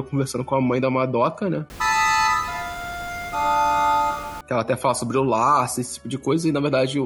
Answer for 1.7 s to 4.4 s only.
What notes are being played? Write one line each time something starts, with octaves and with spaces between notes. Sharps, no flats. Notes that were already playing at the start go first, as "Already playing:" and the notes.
A5 B5 D#6 E6
F5
D4 F5 D#6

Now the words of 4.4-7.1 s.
Que ela até fala sobre o laço, esse tipo de coisa, e na verdade o,